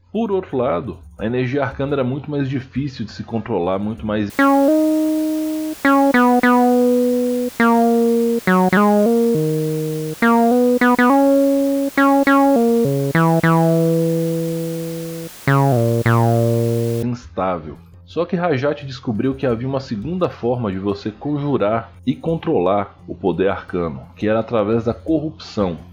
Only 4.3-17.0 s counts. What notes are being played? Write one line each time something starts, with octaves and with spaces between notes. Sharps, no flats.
C#4
D#4
C#4
B3
B3
A#3
F#3
F#3
G#3
A#3
D#3
A#3
B3
B3
B3
C#4
C#4
C#4
A#3
C#3
E3
E3
C#3
B2
A#2
A#2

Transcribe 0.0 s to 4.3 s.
Por outro lado, a energia arcana era muito mais difícil de se controlar, muito mais